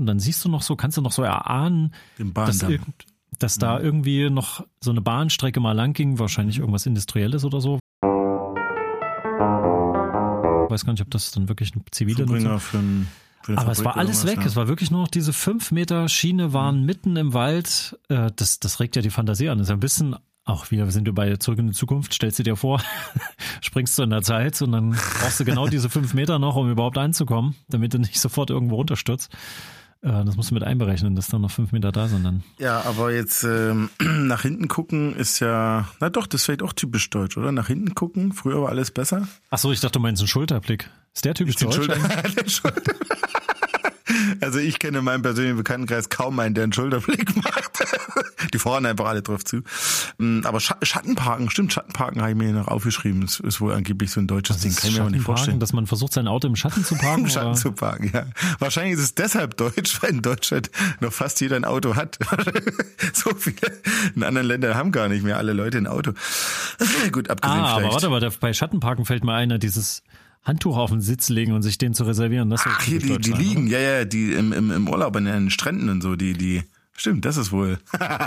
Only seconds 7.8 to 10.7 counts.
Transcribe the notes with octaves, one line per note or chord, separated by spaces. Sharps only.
G2
A#4
A4
E5
A3
G#2
F2
G3
G#2
E2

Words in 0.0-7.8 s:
Und dann siehst du noch so, kannst du noch so erahnen, dass, irgend, dass da irgendwie noch so eine Bahnstrecke mal lang ging, wahrscheinlich irgendwas Industrielles oder so.